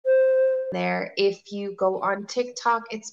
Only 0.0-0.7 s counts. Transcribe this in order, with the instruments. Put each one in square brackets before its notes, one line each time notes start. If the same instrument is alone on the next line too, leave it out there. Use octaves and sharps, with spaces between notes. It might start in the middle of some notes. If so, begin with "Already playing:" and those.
[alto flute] C5